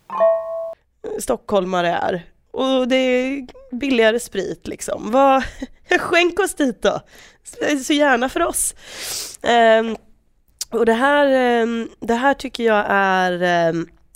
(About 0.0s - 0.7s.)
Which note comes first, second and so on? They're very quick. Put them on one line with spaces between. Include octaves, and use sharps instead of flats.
A#5 C6 A5 C#6 E5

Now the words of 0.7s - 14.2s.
stockholmare är. Och det är billigare sprit liksom. Vad, skänk oss dit då! Så gärna för oss. Um, och det här, um, det här tycker jag är um,